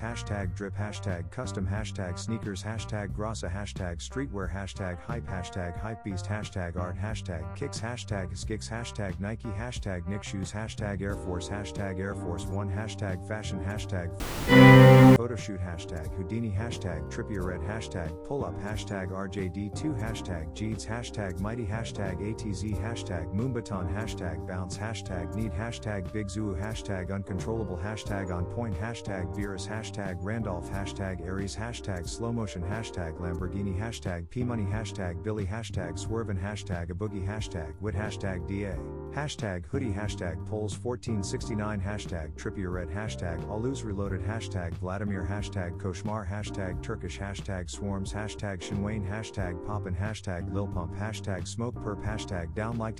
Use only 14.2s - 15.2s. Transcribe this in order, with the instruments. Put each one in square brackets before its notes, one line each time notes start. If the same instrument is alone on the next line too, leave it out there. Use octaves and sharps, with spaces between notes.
[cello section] C3 G3 C4 B4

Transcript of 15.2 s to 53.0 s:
Photoshoot hashtag Houdini hashtag Trippie Redd hashtag Pull Up hashtag RJD2 hashtag Jeeds hashtag Mighty hashtag ATZ hashtag Moonbaton hashtag Bounce hashtag Need hashtag Big Zoo hashtag Uncontrollable hashtag On Point hashtag Virus hashtag Randolph hashtag Aries hashtag Slow Motion hashtag Lamborghini Panini hashtag P Money hashtag Billy hashtag Swervin hashtag a boogie hashtag Wit hashtag DA hashtag Hoodie hashtag Polls 1469 hashtag Trippie Redd hashtag Aluz Reloaded hashtag Vladimir hashtag Koshmar hashtag Turkish hashtag Swarms hashtag Shinwain hashtag Poppin hashtag Lil Pump hashtag Smokepurpp hashtag Downliked